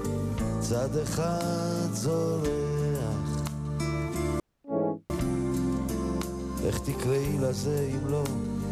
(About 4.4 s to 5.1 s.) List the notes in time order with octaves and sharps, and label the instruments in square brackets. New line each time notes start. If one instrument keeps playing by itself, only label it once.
[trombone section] G#2 E3 A3 C#4